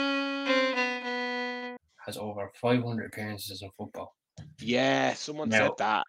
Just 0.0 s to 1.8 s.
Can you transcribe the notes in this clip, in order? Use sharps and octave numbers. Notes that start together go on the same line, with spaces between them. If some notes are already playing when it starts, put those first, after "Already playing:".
Already playing: C#4
C4
B3
B3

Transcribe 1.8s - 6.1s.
has over 500 appearances in football. Yeah, someone now, said that.